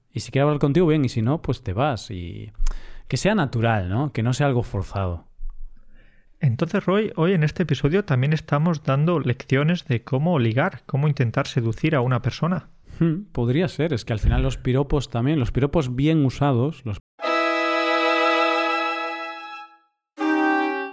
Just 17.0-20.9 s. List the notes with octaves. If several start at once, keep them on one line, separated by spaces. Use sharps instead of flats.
E4 B4 D#5 E5 G#5 E6
C#4 D#4 G4